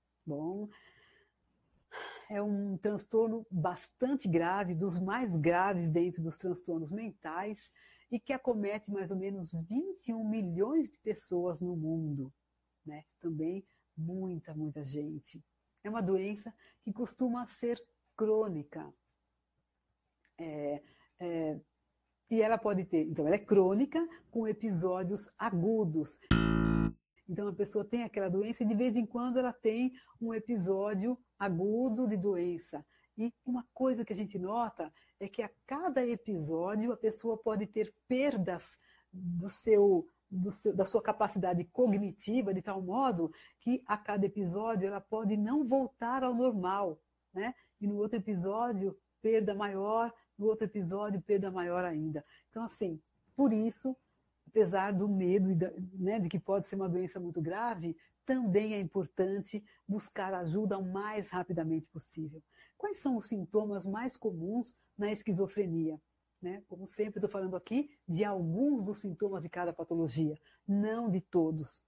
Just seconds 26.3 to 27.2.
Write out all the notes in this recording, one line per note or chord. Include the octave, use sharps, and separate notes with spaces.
A1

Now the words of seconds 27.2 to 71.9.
Então, a pessoa tem aquela doença e de vez em quando ela tem um episódio agudo de doença. E uma coisa que a gente nota é que a cada episódio a pessoa pode ter perdas do seu, seu, da sua capacidade cognitiva de tal modo que a cada episódio ela pode não voltar ao normal, né? E no outro episódio perda maior, no outro episódio perda maior ainda. Então assim, por isso, apesar do medo né, de que pode ser uma doença muito grave, também é importante buscar ajuda o mais rapidamente possível. Quais são os sintomas mais comuns na esquizofrenia? Né? Como sempre, estou falando aqui de alguns dos sintomas de cada patologia, não de todos,